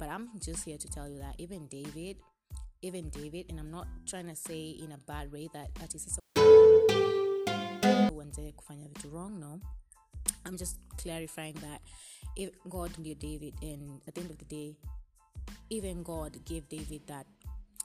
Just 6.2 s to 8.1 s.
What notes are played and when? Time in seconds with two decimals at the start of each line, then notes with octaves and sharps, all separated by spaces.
6.36 E2 A4 B4
6.89 G4
7.47 F4
7.83 G#3 B3